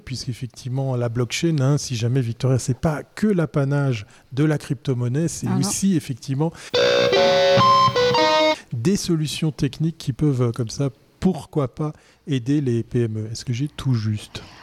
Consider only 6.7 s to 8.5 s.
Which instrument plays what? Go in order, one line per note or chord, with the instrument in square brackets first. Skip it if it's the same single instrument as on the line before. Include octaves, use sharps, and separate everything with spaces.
[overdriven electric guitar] B4 C#5
G4 C#5
B1 C6
C2 B4
D#5 A#5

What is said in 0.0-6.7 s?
puisqu'effectivement la blockchain, hein, si jamais Victoria, c'est pas que l'apanage de la crypto-monnaie, c'est ah aussi effectivement